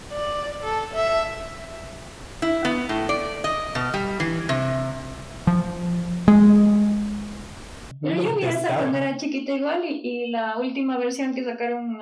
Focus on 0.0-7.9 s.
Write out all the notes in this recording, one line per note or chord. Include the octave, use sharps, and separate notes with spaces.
D5
A4
E5
E4
B3
A2
D5
D#5
B2
G3
E3
C3
F3
G#3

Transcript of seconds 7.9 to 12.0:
Pero yo vi esa cuando era chiquita igual y, y, la última versión que sacaron